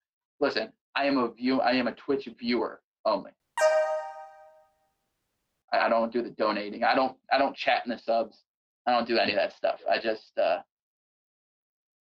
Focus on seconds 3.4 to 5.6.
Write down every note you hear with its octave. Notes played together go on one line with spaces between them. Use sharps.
D#5 G5 A#5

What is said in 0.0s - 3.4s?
Listen, I am a view. I am a Twitch viewer only.